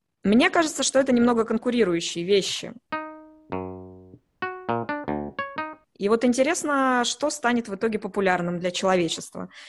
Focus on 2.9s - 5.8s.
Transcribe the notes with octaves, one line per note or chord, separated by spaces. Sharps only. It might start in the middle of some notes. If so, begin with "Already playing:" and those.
D#4
F#2
F#4
A#2
D4
D2
C#5
D#4